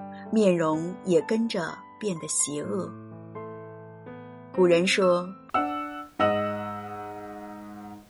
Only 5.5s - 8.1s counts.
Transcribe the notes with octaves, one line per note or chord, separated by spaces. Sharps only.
D4 F#5 E6
G#2 D#5 F#5 E6 F#7